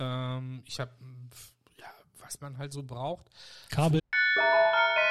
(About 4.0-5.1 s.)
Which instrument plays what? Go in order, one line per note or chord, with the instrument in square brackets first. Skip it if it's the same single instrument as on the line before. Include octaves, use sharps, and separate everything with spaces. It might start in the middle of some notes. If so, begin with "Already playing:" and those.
[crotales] F#6 A6 C#7
[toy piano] G#4 E5 A#5
A5 B5
[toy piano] A#5 [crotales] F6 C#7
[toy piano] D#5 C6 [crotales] B6 D#7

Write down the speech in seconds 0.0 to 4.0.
Ähm, ich habe, ja, was man halt so braucht. Kabel.